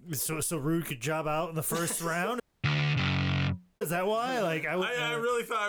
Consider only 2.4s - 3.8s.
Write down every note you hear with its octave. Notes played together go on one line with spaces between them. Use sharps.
D2 D3
F#2 C#3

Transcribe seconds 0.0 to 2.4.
So, so Rude could job out in the first round.